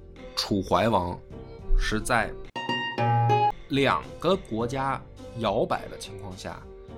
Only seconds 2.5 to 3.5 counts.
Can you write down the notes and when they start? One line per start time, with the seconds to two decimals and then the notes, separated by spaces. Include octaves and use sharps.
2.56 A#5
2.69 A#5
2.98 A#2
3.29 G#4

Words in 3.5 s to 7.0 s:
两个国家摇摆的情况下，